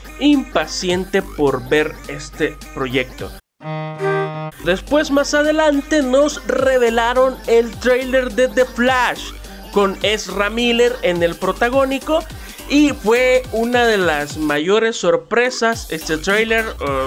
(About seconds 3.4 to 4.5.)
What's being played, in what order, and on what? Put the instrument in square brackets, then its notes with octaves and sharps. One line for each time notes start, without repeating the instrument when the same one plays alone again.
[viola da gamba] D#3
[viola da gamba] D#3 [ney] G4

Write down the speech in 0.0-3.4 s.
impaciente por ver este proyecto.